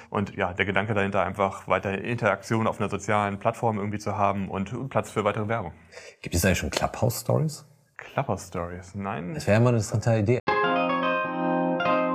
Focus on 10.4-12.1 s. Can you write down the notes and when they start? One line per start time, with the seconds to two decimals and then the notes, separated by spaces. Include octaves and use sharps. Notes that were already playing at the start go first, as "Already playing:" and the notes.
10.48 G#4 C5
10.63 F3 C4 D#4 F5
10.76 D#5
10.89 C#5
11.03 C5 D#5
11.24 F3 C4 D#4
11.80 F5
11.85 F3 C4 D#4 C5 D#5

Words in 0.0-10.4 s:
Und ja, der Gedanke dahinter einfach weiter Interaktion auf einer sozialen Plattform irgendwie zu haben und Platz für weitere Werbung. Gibt es eigentlich schon Clubhouse-Stories? Clubhouse-Stories, nein. Das wäre immer eine interessante Idee.